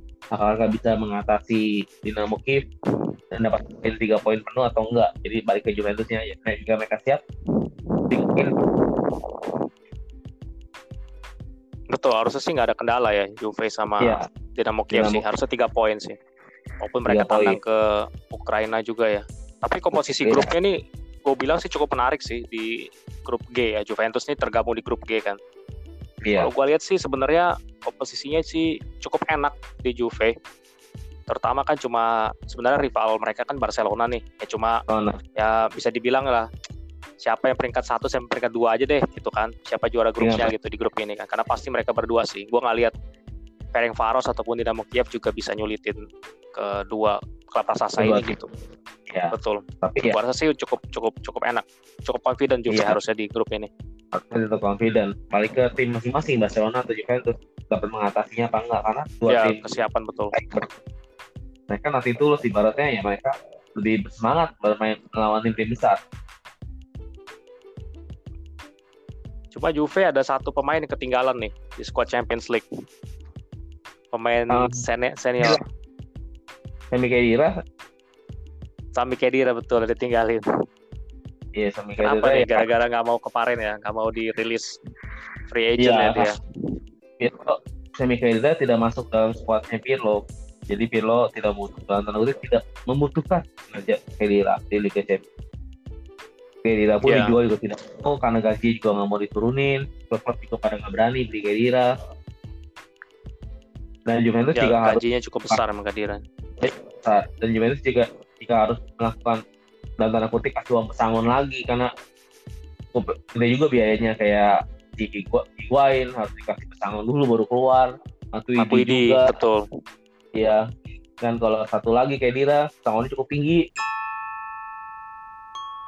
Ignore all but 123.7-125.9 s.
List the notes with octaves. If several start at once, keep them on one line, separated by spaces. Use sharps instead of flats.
A5 C#6 E6 A6 D#7 E7
C#6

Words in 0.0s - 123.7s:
apakah bisa mengatasi Dinamo Kiev dan dapat poin tiga poin penuh atau enggak. Jadi balik ke Juventusnya ya. Nah, jika mereka siap mungkin betul harusnya sih nggak ada kendala ya Juve sama ya Dinamo Kiev Dinamo sih. Harusnya tiga poin sih. Walaupun mereka tandang ke Ukraina juga ya. Tapi komposisi grupnya nih gue bilang sih cukup menarik sih di grup G ya. Juventus nih tergabung di grup G kan. Iya. Kalau gue lihat sih sebenarnya komposisinya sih cukup enak di Juve. Terutama kan cuma sebenarnya rival mereka kan Barcelona nih. Ya cuma oh, nah, ya bisa dibilang lah siapa yang peringkat satu sampai peringkat dua aja deh gitu kan. Siapa juara grupnya Iya, gitu di grup ini kan. Karena pasti mereka berdua sih. Gue nggak lihat Ferenc Varos ataupun Dinamo Kiev juga bisa nyulitin kedua klub raksasa ini gitu. Ya. Betul. Tapi ya rasa sih cukup cukup cukup enak, cukup confident juga Iya. harusnya di grup ini. harusnya tetap confident. Balik ke tim masing-masing Barcelona atau Juventus dapat mengatasinya apa enggak karena dua ya tim kesiapan betul. Mereka nanti tulus ibaratnya ya mereka lebih bersemangat bermain melawan tim-tim besar. Cuma Juve ada satu pemain yang ketinggalan nih di squad Champions League. Pemain Ah. seni- senior Semi Khedira, Sami Khedira betul ada ditinggalin. iya Kenapa Khedira nih? ya Gara-gara nggak mau kemarin ya, nggak mau dirilis free agent Iya. ya dia. Pirlo, Semi Khedira tidak masuk dalam skuadnya Pirlo. Jadi Pirlo tidak membutuhkan tanda kutip tidak membutuhkan kinerja Khedira di Liga Champions. Khedira pun Iya. dijual juga tidak mau karena gaji juga nggak mau diturunin. Klub-klub juga pada nggak berani beli Khedira. Dan Juventus Ya, juga harus gajinya cukup besar sama Khedira. besar. dan Juventus juga jika harus melakukan dalam tanda kutip kasih uang pesangon lagi karena gede juga biayanya kayak Higua- Higuain harus dikasih pesangon dulu baru keluar Matuidi Matuidi juga betul. Ya dan kalau satu lagi kayak Dira pesangonnya cukup tinggi.